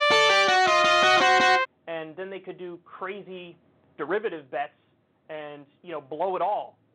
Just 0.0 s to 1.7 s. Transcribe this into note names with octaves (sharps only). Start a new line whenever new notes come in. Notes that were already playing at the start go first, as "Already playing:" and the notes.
Already playing: D5
A4
G4
F#4
F4 D#5
F4
F#4
F4
F#4 C5
F#4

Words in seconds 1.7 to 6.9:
and then they could do crazy derivative bets and, you know, blow it all.